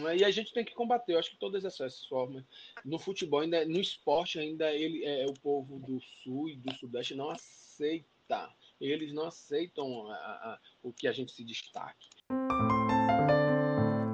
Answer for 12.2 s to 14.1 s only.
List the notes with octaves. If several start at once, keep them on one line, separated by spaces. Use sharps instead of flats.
C4
D6
A2
C6
C4 A5
F5
D3
D5
C4
A2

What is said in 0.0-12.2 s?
Né? E a gente tem que combater. Eu acho que todas essas formas. No futebol, ainda, no esporte, ainda ele é o povo do sul e do sudeste não aceita. Eles não aceitam a, a, o que a gente se destaque.